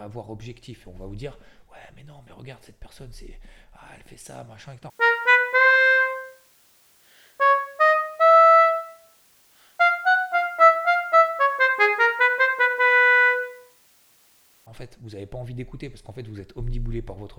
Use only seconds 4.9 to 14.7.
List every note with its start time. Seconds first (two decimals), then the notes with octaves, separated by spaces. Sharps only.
5.01 A#4
5.27 B4
5.54 C5
7.40 C#5
7.80 D#5
8.21 E5
9.80 F5
10.06 F#5
10.33 F5
10.60 E5
10.86 F5
11.13 E5
11.40 C#5
11.60 C5
11.80 G#4
11.99 A#4
12.20 B4
12.39 C5
12.60 B4
12.80 B4